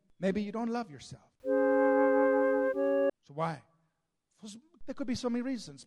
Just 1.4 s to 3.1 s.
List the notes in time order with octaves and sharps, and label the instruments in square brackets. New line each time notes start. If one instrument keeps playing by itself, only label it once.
[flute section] C#4 G#4 C5
C#4 G4 C#5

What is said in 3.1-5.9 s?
So, why? There could be so many reasons.